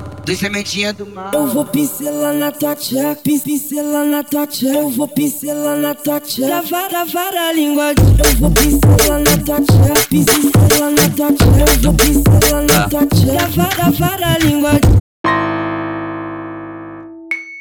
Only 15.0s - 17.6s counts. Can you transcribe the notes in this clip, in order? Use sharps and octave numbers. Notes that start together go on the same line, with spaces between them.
G#1 E4 C6 A#6
C#7